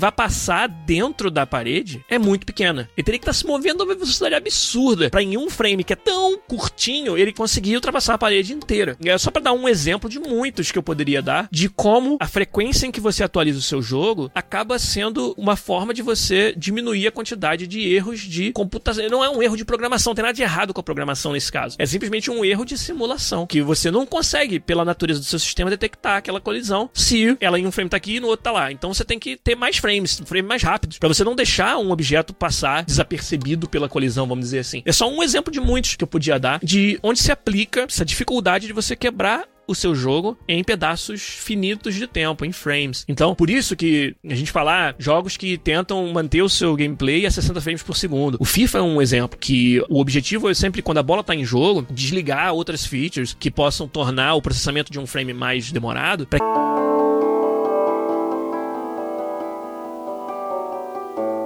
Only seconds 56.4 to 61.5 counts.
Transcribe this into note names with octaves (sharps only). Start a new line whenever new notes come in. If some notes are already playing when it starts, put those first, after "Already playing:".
Already playing: A3 E4 A4
D3
C4
C4
E3
G3
G3
E3
E3
C4
E4
B3
G3
B3
E4
B3
B3
G3
G4
F#3
G4
G4
A2